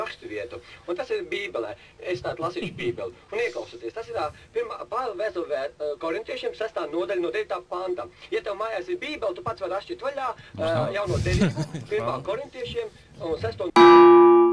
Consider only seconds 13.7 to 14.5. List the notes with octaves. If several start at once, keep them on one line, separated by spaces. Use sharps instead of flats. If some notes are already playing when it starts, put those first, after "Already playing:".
A#3 F4 G#5 B5 D6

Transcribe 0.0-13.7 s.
raksturvietu. Un tas ir Bībelē. Tādu lasīšu Bībeli. Un ieklausieties, tas ir pirmā Pāvila vēstule uh, korintiešiem sestā nodaļa no 9. panta. Ja tev mājās ir Bībele, tu pats vari atšķirt vaļā uh, jauno derību, pirmā korintiešiem un sesto